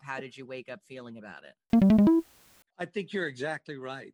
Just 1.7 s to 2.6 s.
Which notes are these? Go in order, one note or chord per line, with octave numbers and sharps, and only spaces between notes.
A#3
G3
A3
G#3
E4